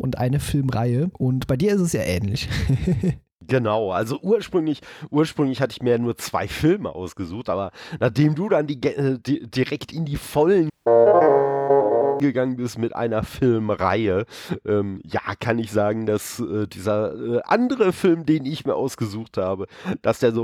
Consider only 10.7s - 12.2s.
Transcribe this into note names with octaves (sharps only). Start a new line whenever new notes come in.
A#2
G#3
F3
D#3
C#3
C#3
G#2
A#2
C#3